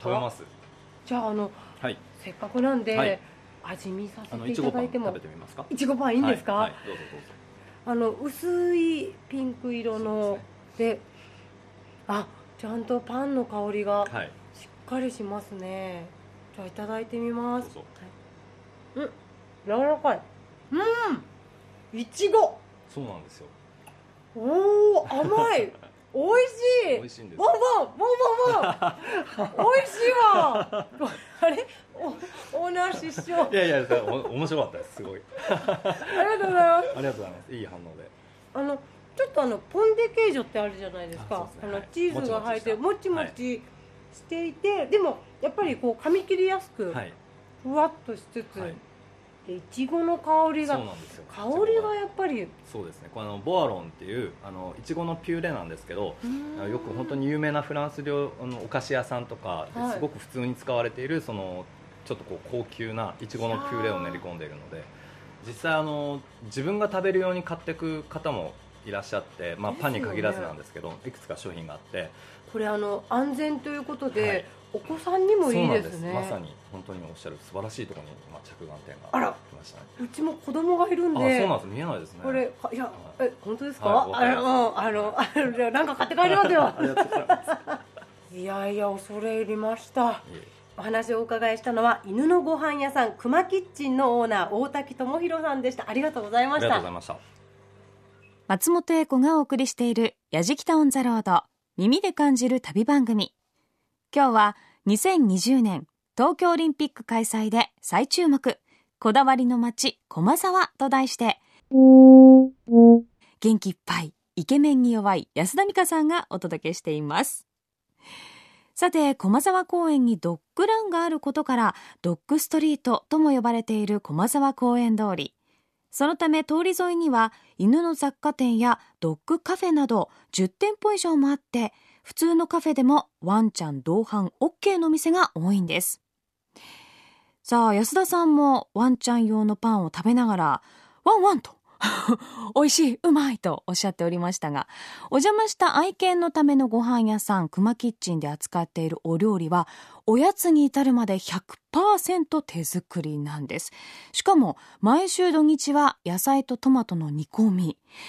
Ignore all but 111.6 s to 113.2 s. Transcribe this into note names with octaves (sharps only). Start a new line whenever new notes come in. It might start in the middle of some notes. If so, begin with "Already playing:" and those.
C4
A#3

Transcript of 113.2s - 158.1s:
元気いっぱいイケメンに弱い安田美香さんがお届けしています。さて駒沢公園にドッグランがあることからドッグストリートとも呼ばれている駒沢公園通り。そのため通り沿いには犬の雑貨店やドッグカフェなど10店舗以上もあって普通のカフェでもワンちゃん同伴 OK の店が多いんです。さあ安田さんもワンちゃん用のパンを食べながらワンワンと美味しいうまいとおっしゃっておりましたがお邪魔した愛犬のためのご飯屋さん熊キッチンで扱っているお料理は おやつに至るまで100%手作りなんです。しかも毎週土日は野菜とトマトの煮込み